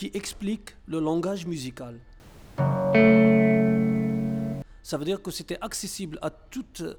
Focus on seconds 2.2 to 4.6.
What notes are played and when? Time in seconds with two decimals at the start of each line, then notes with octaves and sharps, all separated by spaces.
2.58 F#1 F#3
2.95 A3